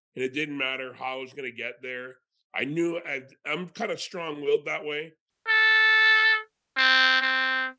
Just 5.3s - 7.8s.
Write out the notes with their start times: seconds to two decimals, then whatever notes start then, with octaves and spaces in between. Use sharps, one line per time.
5.48 A4
6.77 C4
7.21 C4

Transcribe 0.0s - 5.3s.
and it didn't matter how I was going to get there. I knew I, am kind of strong-willed that way.